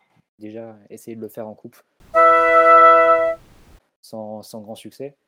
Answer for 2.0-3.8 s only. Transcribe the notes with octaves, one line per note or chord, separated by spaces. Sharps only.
E4 B4 E5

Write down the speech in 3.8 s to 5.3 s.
sans, sans grand succès.